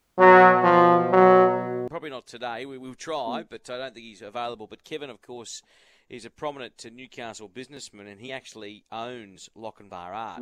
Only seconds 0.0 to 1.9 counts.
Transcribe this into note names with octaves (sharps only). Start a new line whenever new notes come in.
B2 F#3
F3
F#3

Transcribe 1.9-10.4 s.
Probably not today. We will try, but I don't think he's available. But Kevin, of course, is a prominent Newcastle businessman, and he actually owns Lochinvar Art.